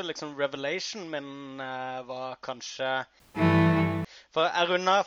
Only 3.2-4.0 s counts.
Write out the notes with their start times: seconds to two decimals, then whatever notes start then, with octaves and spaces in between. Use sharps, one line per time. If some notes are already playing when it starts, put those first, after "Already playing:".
3.37 G2 E3 A3